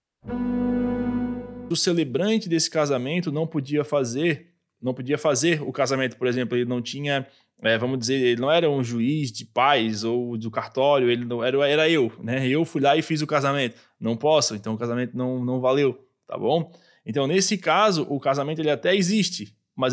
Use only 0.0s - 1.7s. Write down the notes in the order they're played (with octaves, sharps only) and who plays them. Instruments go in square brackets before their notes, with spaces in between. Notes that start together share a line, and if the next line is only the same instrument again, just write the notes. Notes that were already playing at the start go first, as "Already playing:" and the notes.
[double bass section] G#1 G3 A#3 B3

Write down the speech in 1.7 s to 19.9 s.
o celebrante desse casamento não podia fazer não podia fazer o casamento, por exemplo, ele não tinha, é, vamos dizer, ele não era um juiz de paz ou do cartório, ele não era, era eu, né? Eu fui lá e fiz o casamento. Não posso, então o casamento não, não valeu, tá bom? Então, nesse caso, o casamento ele até existe, mas